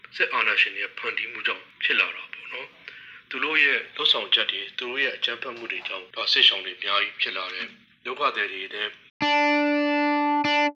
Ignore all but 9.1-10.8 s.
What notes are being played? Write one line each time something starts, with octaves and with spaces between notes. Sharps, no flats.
D4
D4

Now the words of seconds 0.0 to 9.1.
စစ်အာဏာရှင်တွေဖန်တီးမှုကြောင့်ဖြစ်လာတာပေါ့နော်။သူတို့ရဲ့လှုပ်ဆောင်ချက်တွေသူတို့ရဲ့အကြမ်းဖက်မှုတွေကြောင့်ဒါဆစ်ဆောင်တွေအများကြီးဖြစ်လာတယ်ဒုက္ခသည်တွေလည်း